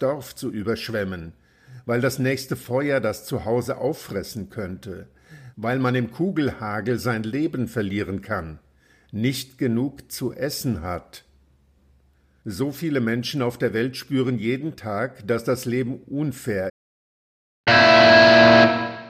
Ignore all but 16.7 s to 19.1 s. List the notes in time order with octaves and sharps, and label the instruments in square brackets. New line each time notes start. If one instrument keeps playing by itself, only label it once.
[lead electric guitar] A#2 E4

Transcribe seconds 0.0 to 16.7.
Dorf zu überschwemmen, weil das nächste Feuer das Zuhause auffressen könnte, weil man im Kugelhagel sein Leben verlieren kann, nicht genug zu essen hat, so viele Menschen auf der Welt spüren jeden Tag, dass das Leben unfair